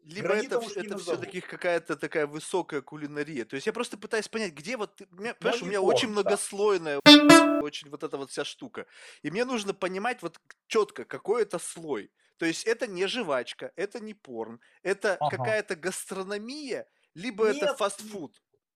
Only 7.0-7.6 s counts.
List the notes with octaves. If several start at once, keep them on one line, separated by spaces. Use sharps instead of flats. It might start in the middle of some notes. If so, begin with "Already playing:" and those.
D4
E4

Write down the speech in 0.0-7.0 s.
Либо Гранита это, это все-таки какая-то такая высокая кулинария. То есть я просто пытаюсь понять, где вот, меня, понимаешь, у меня очень многослойная да.